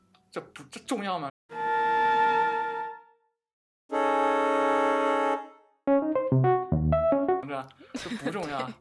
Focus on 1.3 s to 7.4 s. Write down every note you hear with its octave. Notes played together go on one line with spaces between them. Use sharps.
A#4 A5
C#4 D#4 G#4 A4
C#4
D#4
C5
C3
F#4
D#2
E5
C#4
F#4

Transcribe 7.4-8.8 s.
这这不重要。